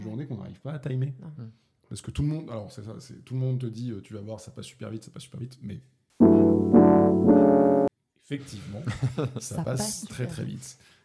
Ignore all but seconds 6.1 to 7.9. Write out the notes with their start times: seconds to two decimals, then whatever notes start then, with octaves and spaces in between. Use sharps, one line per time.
6.20 G2 E3 F#3 A3 E4
6.73 G2 D3 F#3 A3 E4
7.24 C#3 F#3 A3 D4